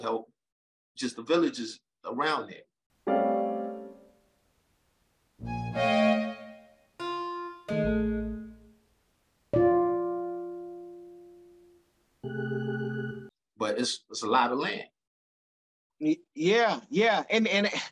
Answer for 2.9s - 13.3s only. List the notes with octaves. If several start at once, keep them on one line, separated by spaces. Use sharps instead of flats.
G3 A3 C4 C#4 D5 F5
A#1 G#5
A3 C#5 D#5 F5 G5
F4
D#3 G#3 A3 D#5
A1 A3
F4 D5
C3 A3 G4 G#4 F#6